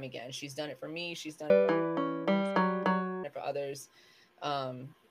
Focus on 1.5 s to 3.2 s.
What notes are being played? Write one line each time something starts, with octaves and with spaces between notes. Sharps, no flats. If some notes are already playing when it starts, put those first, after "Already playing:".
Already playing: G3 B4 D5
E3
C#4
G3
F#3
F#3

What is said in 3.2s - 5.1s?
it for others. Um,